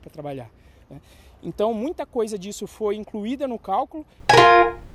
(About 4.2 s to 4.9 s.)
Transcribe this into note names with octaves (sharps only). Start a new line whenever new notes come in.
F4 A#4 G#5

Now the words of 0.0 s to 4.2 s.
para trabalhar. Né? Então muita coisa disso foi incluída no cálculo